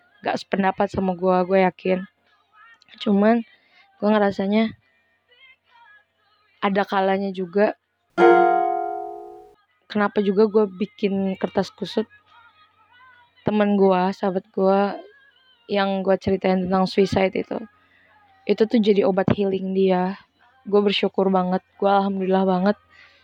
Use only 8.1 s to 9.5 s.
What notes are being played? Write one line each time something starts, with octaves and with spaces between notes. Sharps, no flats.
F4 G#4 A#4 F#5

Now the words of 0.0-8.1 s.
gak sependapat sama gue gue yakin. Cuman gue ngerasanya ada kalanya juga